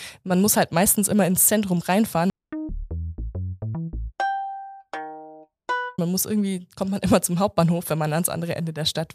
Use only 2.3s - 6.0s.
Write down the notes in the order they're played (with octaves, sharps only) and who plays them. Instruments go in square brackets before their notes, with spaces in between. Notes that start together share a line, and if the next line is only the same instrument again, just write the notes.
[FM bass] D#4
D1
E2
A1
F#2
A2
E3
A1
[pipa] G5
D#3
B4